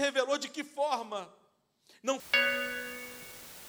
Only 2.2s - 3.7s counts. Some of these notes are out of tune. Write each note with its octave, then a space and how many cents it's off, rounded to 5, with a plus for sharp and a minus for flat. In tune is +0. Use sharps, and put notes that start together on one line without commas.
B3 +0 C#5 +0